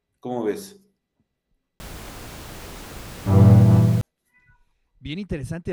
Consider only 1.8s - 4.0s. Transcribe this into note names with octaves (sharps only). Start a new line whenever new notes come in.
G2 A#2 E3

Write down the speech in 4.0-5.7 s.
Bien interesante.